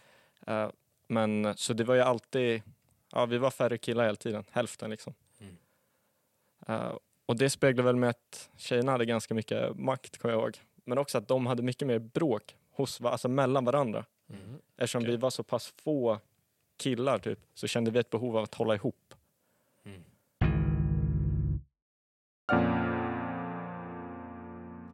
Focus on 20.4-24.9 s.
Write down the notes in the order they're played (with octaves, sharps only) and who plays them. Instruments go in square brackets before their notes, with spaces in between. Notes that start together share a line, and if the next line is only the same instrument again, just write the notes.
[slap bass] G#1 C#2 D#3 E3
[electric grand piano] F2 A#2 C#4 D5 F#5 F6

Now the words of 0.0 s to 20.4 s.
Eh, men så det var ju alltid, ja vi var färre killar hela tiden, hälften liksom. Mm. Eh, och det speglar väl med att tjejerna hade ganska mycket makt, kommer jag ihåg. Men också att de hade mycket mer bråk hos, alltså mellan varandra. Mhm. Eftersom Okej. vi var så pass få killar typ, så kände vi ett behov av att hålla ihop. Mm.